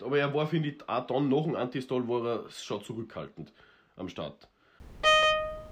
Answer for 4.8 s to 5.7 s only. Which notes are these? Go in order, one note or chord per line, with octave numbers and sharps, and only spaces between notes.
D#5